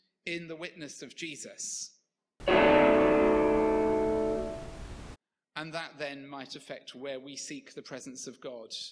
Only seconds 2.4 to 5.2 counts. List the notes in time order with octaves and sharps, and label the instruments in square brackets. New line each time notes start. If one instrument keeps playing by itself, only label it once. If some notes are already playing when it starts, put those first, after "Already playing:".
[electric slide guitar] A3 D4 D#4 F#4 C#5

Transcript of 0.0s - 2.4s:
in the witness of Jesus.